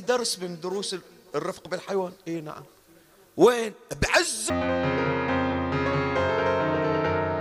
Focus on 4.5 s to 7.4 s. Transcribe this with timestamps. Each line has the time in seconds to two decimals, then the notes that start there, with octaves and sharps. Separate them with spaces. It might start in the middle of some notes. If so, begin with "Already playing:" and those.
Already playing: F2 D#5
4.61 F2
4.69 C5
4.83 C#3
4.98 A#4
5.06 C#3
5.28 F2 C5
5.50 F2
5.72 C#3
5.86 C#5
5.93 C#3
6.16 F#2 C5
6.29 A4
6.38 F#2 A#4
6.46 C5
6.60 D#3
6.74 A#4
6.83 D#3 A4
6.94 A#4
7.04 F#2 A#4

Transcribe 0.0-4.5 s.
درس من دروس الرفق بالحيوان. اي نعم. وين؟ بعز